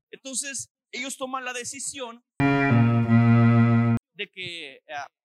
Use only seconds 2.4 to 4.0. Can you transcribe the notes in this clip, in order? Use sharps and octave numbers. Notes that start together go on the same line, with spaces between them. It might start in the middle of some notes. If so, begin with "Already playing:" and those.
Already playing: C#3
A#2
A#2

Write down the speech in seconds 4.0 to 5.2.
de que eh,